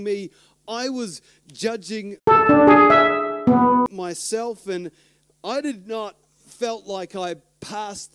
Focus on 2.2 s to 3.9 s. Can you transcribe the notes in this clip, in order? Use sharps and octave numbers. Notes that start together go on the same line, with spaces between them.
A4
D4
G#4
E5
B3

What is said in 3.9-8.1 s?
myself. And I did not felt like I passed